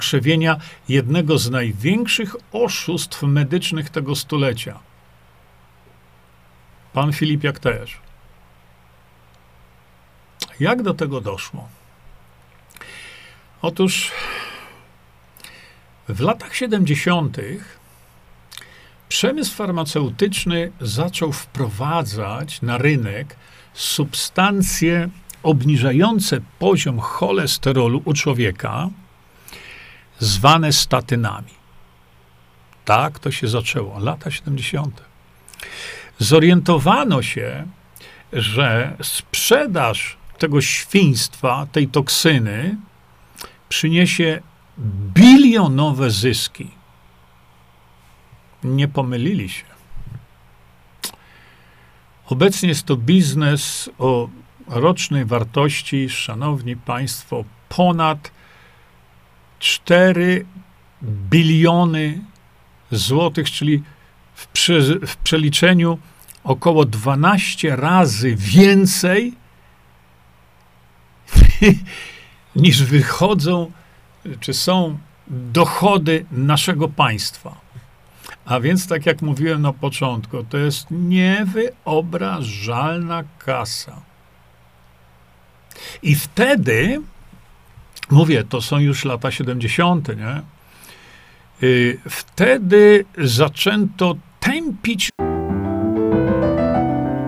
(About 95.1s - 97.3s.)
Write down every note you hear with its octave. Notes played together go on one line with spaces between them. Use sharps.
E2 G4
E2
G2
E4
A2
E4 A4
C2 B4
C2 C5
E2 D5
B3 E5
C2 F#5
D4
C3